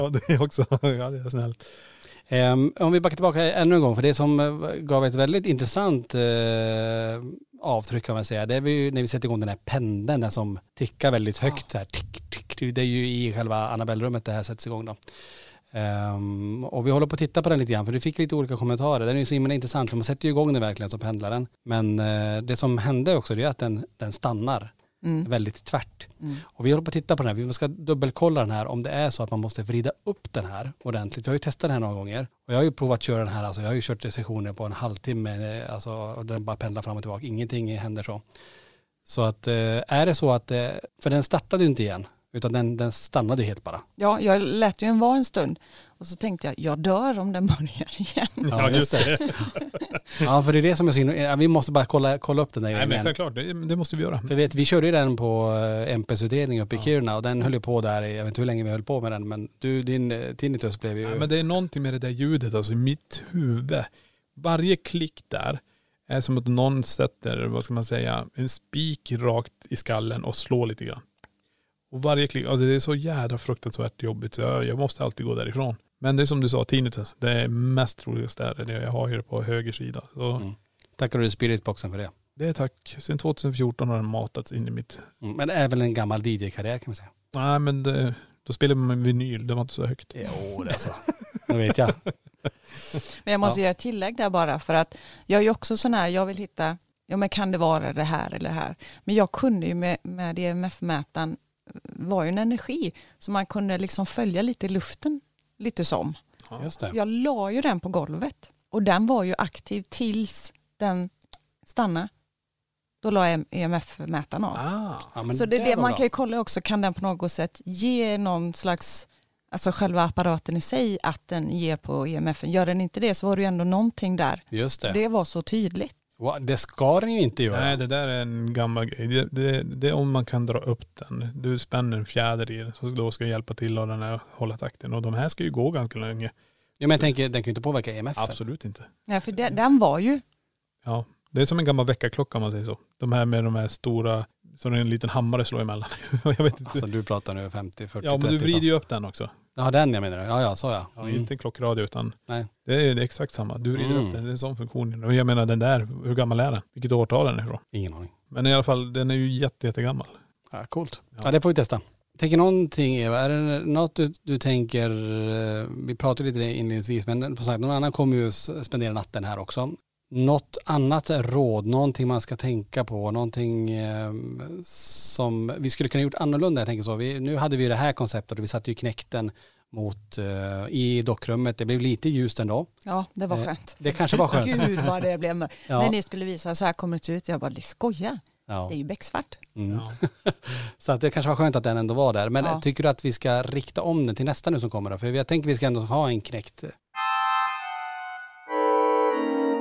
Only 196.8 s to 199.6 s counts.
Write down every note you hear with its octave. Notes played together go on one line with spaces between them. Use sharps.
G5 A5 C6 D#6 E6 G6
F#5
D#4 A4 B4 C#5 G5 B5
A#3 C#4 D#4 A#5